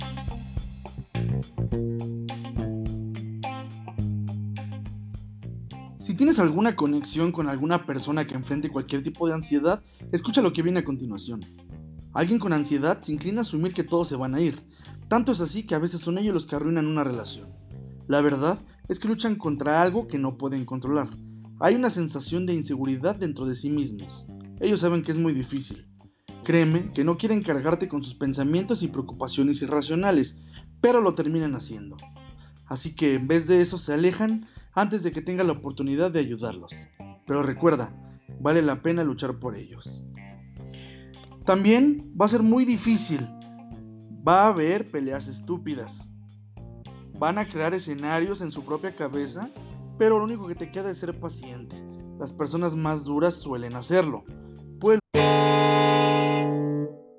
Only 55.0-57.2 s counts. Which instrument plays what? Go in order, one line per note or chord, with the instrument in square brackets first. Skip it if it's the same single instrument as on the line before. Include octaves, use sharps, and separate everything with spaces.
[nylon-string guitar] D3 [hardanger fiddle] G#3 B3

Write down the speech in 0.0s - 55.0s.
Si tienes alguna conexión con alguna persona que enfrente cualquier tipo de ansiedad, escucha lo que viene a continuación. Alguien con ansiedad se inclina a asumir que todos se van a ir. Tanto es así que a veces son ellos los que arruinan una relación. La verdad es que luchan contra algo que no pueden controlar. Hay una sensación de inseguridad dentro de sí mismos. Ellos saben que es muy difícil. Créeme que no quieren cargarte con sus pensamientos y preocupaciones irracionales, pero lo terminan haciendo. Así que en vez de eso se alejan antes de que tenga la oportunidad de ayudarlos. Pero recuerda, vale la pena luchar por ellos. También va a ser muy difícil. Va a haber peleas estúpidas. Van a crear escenarios en su propia cabeza, pero lo único que te queda es ser paciente. Las personas más duras suelen hacerlo. Puedes